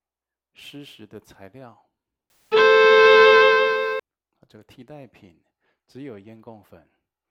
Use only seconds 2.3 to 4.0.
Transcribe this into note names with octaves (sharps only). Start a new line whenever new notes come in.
A4 C5